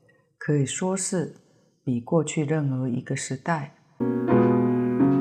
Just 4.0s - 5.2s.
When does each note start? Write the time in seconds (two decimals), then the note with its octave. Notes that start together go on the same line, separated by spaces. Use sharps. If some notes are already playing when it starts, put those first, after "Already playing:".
Already playing: B2 A#3 C#4
4.28 B2 G#3 B3 F4
5.00 C#3 F#3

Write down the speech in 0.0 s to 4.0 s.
可以说是比过去任何一个时代